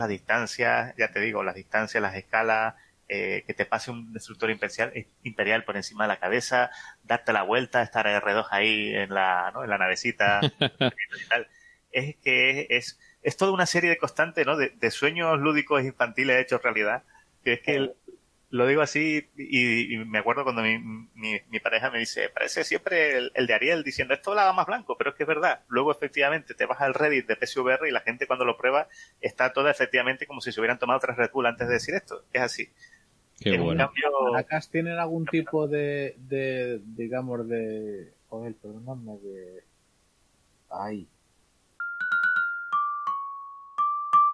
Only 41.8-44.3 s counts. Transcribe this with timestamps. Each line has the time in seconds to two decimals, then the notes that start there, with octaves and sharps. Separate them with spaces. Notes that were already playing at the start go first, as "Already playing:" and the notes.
Already playing: F6
42.01 F#6
42.12 F6
42.23 F#6
42.36 F6
42.73 D6
43.07 C#6
43.78 D6
44.13 D6